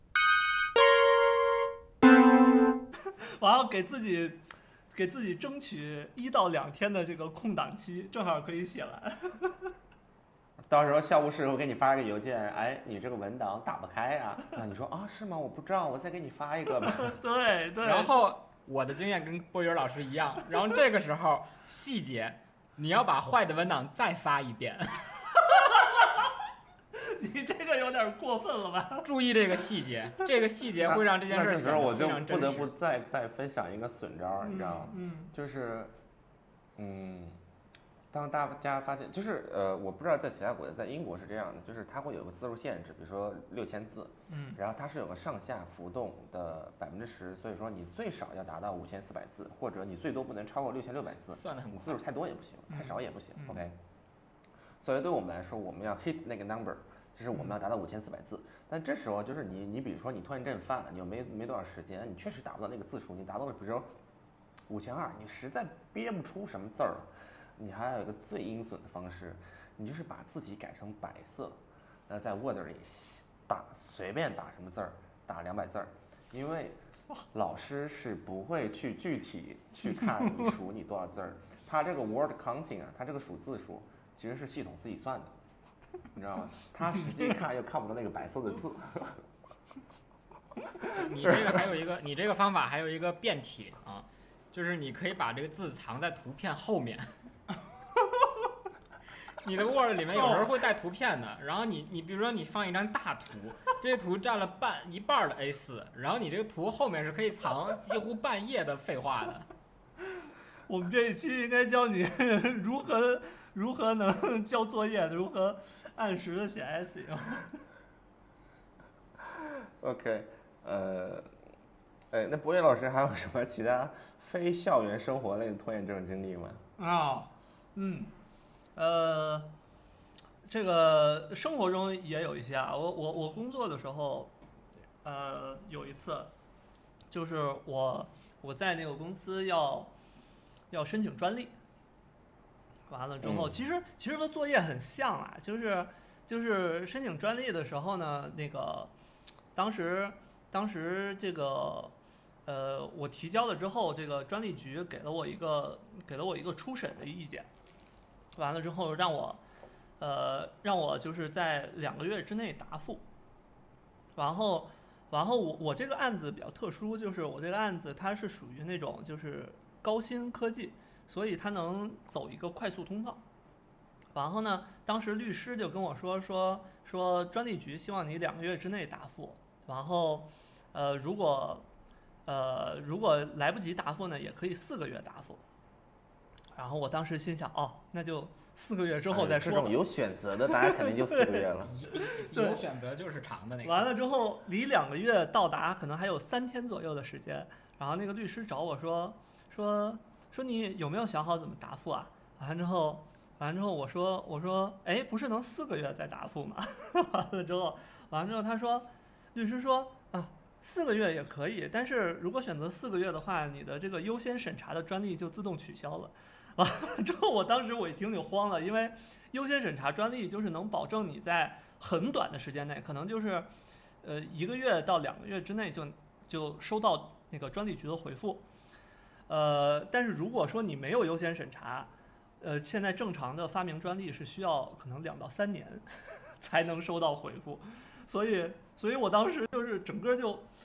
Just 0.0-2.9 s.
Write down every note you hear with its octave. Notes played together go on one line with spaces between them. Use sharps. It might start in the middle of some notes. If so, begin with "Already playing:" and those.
D#6 F#6 G6 C#7
A#4 C#5 C6
B3 C4 A4